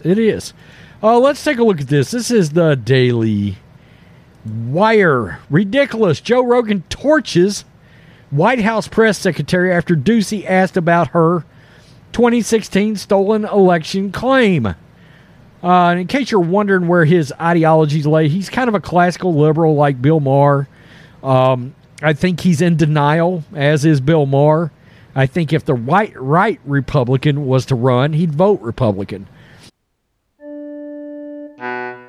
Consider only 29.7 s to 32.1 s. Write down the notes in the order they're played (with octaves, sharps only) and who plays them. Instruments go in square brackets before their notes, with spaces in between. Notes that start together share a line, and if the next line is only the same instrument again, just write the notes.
[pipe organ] D4 D5
[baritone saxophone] B2